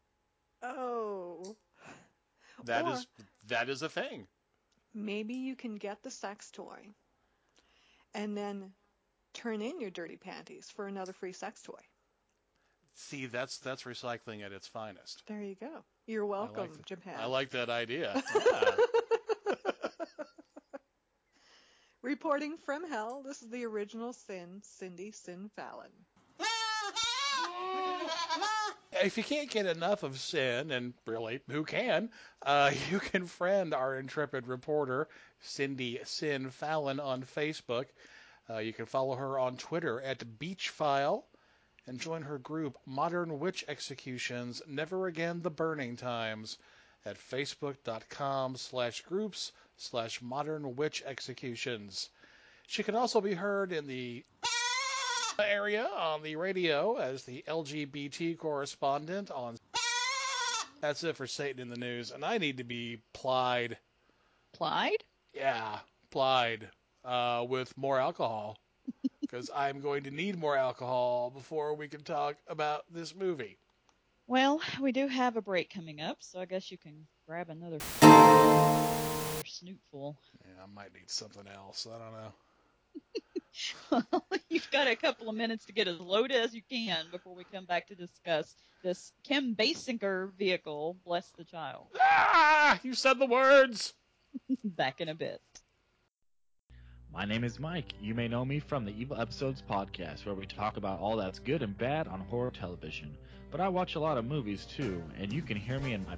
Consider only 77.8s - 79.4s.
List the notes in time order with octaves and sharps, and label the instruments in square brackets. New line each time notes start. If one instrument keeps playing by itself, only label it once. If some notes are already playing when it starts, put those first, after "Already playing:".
[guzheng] D#3 A#3 A4 C5